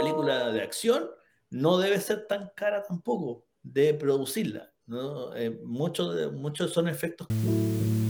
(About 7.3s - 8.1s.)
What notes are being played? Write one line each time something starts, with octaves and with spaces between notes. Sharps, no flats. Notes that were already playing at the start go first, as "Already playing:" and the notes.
Already playing: A2
F#3 A3 E4
A2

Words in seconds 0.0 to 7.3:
película de acción, no debe ser tan cara tampoco de producirla. ¿No? Eh, muchos, muchos son efectos